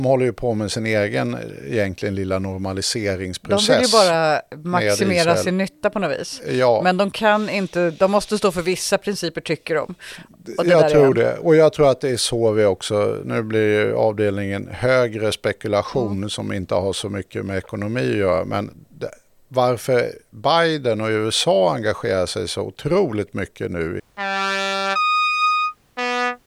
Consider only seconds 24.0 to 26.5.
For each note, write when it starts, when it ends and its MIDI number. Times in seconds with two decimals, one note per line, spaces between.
24.19 24.94 55
24.96 25.66 87
25.98 26.30 59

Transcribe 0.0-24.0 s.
håller ju på med sin egen egentligen lilla De normaliseringsprocess. vill ju bara maximera sin nytta på något vis. Ja. Men de kan inte, de måste stå för vissa principer tycker de. Jag tror det. Och jag tror att det är så vi också, nu blir avdelningen högre spekulation Mm. som inte har så mycket med ekonomi att göra. Men varför Biden och USA engagerar sig så otroligt mycket nu